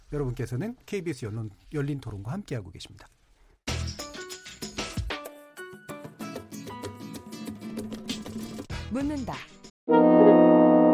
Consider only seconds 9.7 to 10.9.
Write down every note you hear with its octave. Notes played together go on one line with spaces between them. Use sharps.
F2 F3 B3 D#4 A#4
G#4